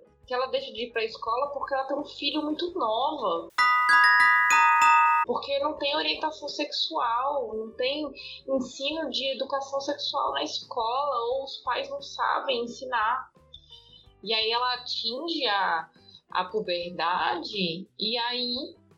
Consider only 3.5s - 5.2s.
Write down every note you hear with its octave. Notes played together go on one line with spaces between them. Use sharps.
B5 D#6 F#6 B6
B5 D#6 F#6 G#6
A#6
B5 D#6 F#6 B6
A#5 D#6 F#6 D#7
A#5 D#6 F#6 E7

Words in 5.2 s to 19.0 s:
porque não tem orientação sexual, não tem ensino de educação sexual na escola, ou os pais não sabem ensinar. E aí ela atinge a, a puberdade e aí